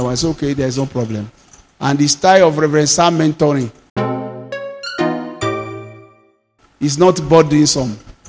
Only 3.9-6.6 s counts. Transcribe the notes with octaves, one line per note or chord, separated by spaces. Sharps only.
B2 G#3 C4 A4
C#5
F6 F#6
E3 B3 D#4 F4 D#5
A2 G4 D#5 D6 D7